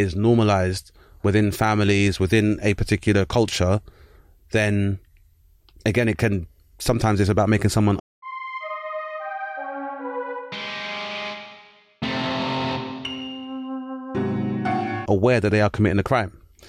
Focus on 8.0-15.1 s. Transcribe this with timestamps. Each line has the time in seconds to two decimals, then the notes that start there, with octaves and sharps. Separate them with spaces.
8.22 C6
8.60 D#5
9.19 G5
9.57 C#4
9.99 B4
10.53 G#3 G4
12.03 C3 A3
13.05 C4 F7
14.15 G#2 C3 F#3 B3 F#4
14.65 A2 D4 F4 F#5